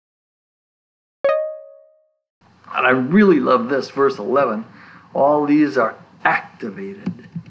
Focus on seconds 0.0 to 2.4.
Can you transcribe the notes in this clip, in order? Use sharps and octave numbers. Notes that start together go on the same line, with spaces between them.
C#5 D#5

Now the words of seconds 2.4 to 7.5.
And I really love this, verse 11. All these are activated.